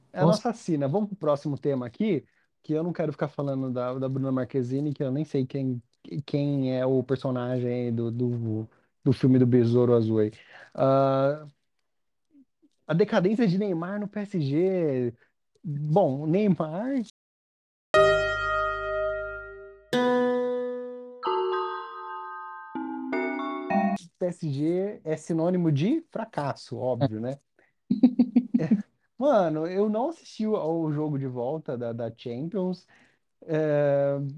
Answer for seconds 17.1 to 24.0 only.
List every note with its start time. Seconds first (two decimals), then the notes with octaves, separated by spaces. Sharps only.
17.94 G#1 G4 D#5 F6
19.93 B3
21.23 F#4 A5 A#5 D#6 E6
21.52 A5 C6 D#6 G6
22.75 C4
23.12 D4 F#4 E5 F#6 C#7
23.39 C#6
23.70 G3 G#3 F5 G5 A#6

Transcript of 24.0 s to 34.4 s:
PSG é sinônimo de fracasso, óbvio, né? Mano, eu não assisti ao jogo de volta da, da Champions. É,